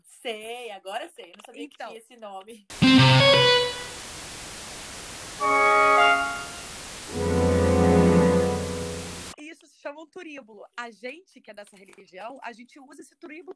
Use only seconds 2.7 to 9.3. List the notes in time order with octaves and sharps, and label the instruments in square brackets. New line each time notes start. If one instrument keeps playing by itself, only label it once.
[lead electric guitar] C4
C3
C#5
B4
[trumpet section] C#4 G#4 D#5 [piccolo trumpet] C#6
[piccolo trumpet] F5
[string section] F2 D3 F3 F#3 G#3 B3